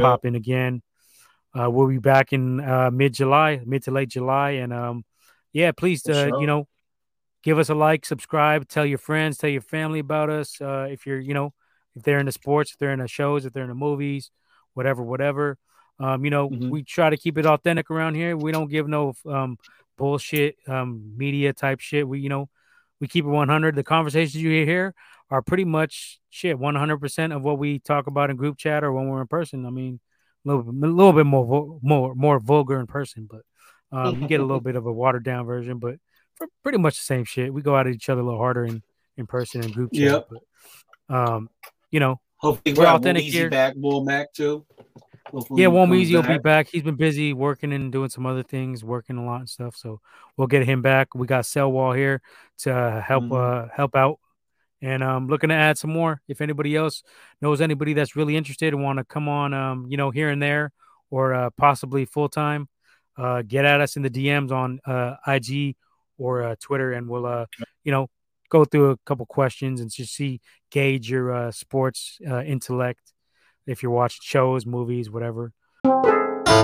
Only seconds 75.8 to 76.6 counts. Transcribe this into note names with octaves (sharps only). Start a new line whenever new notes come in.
C4
G#4 A4 B4
A2 E4 F4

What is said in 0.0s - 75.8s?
pop in again. Uh, we'll be back in uh, mid July, mid to late July, and um, yeah, please, uh, sure. you know, give us a like, subscribe, tell your friends, tell your family about us. Uh, if you're, you know, if they're into sports, if they're into shows, if they're into movies, whatever, whatever. Um, you know, Mhm. we try to keep it authentic around here. We don't give no um bullshit um media type shit. We, you know, we keep it 100. The conversations you hear here are pretty much shit 100% of what we talk about in group chat or when we're in person. I mean, a little, bit- a little bit more more more vulgar in person, but um, you get a little bit of a watered down version, but for pretty much the same shit. We go out at each other a little harder in in person and group chat. Yep. But, um, you know, Hopefully, We're we're authentic here. back, Bull Mac too. Hopefully yeah, he Easy will be back. He's been busy working and doing some other things, working a lot and stuff. So we'll get him back. We got Cell Wall here to help Mhm. uh, help out, and um, looking to add some more. If anybody else knows anybody that's really interested and want to come on, um, you know, here and there, or uh, possibly full time, uh, get at us in the DMs on uh, IG or uh, Twitter, and we'll, uh, you know, go through a couple questions and just see gauge your uh, sports uh, intellect. If you're watching shows, movies, whatever,